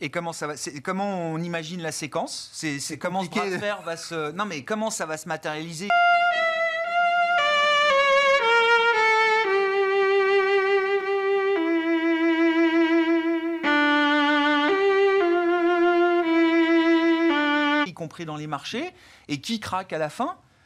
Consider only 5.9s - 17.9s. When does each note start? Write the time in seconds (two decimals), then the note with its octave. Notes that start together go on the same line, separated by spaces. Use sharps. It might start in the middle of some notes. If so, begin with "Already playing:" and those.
Already playing: F5
6.34 E5
6.87 F5
7.38 D5
7.90 C#5
8.42 A#4
8.95 A4
9.47 G4
11.03 G4
11.55 E4
13.63 D4
14.68 G4
15.21 F4
16.25 E4
17.29 D4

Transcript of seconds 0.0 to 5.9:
Et comment ça va Comment on imagine la séquence? C'est comment ce bras de fer va se Non, mais comment ça va se matérialiser,